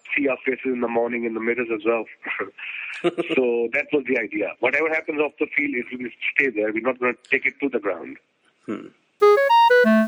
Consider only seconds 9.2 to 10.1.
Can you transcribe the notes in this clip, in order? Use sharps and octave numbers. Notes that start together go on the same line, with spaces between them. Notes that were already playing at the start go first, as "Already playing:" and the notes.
G#4
C#5
A#5
B4
A3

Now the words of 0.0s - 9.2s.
see our faces in the morning in the mirrors as well. so that was the idea. Whatever happens off the field, it will stay there. We're not going to take it to the ground. Hmm.